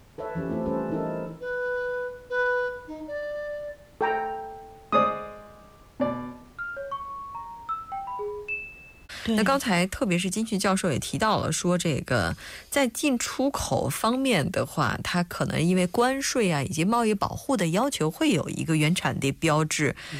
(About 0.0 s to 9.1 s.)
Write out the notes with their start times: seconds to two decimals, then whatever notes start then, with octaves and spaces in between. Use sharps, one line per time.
0.18 A4 B4 C#5 E5
0.35 E3 F3 C#4 G4
0.49 A3 C4 E4 A4
0.66 G3 C#4 A4 B4 C5
0.90 E3 C#4 D#4 E4 A4 A#4
1.41 B4
2.30 B4
2.87 D#4
3.07 D5
4.01 A4 G5 A#5
4.92 G#3 C5 D5 D#6
6.00 B2 D5
6.59 F6
6.77 C#5
6.91 C#6
7.35 A#5
7.69 E6
7.92 G5
8.07 B5
8.19 G#4
8.48 E7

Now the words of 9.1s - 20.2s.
那刚才特别是金旭教授也提到了，说这个在进出口方面的话，它可能因为关税啊以及贸易保护的要求，会有一个原产地标志。